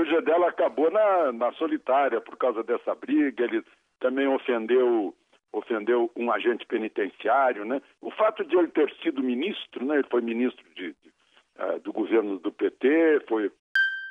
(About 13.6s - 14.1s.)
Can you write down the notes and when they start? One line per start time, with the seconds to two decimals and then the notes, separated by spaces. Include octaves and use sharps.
13.75 G6